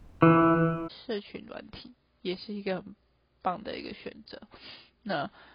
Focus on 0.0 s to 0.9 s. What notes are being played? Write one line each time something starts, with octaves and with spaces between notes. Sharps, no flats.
E3